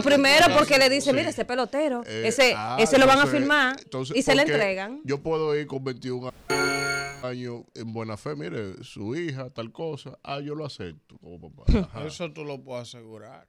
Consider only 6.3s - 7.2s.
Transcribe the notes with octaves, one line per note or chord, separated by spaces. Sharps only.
C#3 F#4 A4 F5 C#7